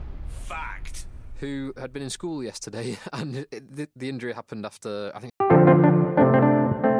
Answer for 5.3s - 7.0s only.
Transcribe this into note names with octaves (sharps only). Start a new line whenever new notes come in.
G4
D3 F3 C4 F4 A4
C4 F4
D4
C3 A3 C4 D4
C4
D4
A3 C4